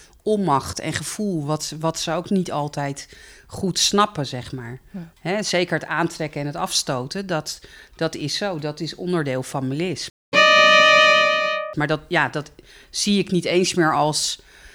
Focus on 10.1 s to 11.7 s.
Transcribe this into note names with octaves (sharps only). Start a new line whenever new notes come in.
D5 D#5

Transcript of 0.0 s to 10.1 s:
onmacht en gevoel. Wat, ze- wat ze ook niet altijd goed snappen, zeg maar. Hè, zeker het aantrekken en het afstoten. Dat, dat is zo. Dat is onderdeel van Melis.